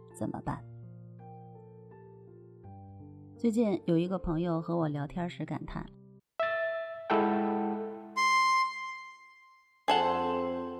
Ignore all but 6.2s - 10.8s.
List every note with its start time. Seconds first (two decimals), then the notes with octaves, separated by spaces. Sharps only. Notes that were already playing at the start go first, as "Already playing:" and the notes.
6.40 E5 A6
7.10 G#3 E4 A4 F#5 G5
8.17 C6
9.88 F2 C4 G#4 A4 C5 F#5